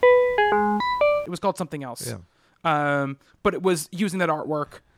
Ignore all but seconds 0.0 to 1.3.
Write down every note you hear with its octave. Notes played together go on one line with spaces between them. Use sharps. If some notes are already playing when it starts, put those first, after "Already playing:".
B4
G#4
G#3
B5
D5